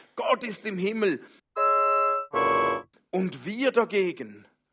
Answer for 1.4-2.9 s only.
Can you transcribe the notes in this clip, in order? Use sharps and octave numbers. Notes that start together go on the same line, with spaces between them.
G#4 C#5 D#5 C6 E6
C#2 F#2 A#2 D3 E4 C#6